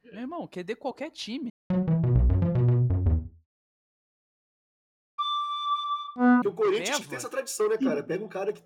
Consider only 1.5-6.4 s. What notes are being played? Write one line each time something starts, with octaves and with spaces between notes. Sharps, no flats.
F#3
E3
B2
B1
F#2
F3
B2
B2
F#2
E2
D6
B3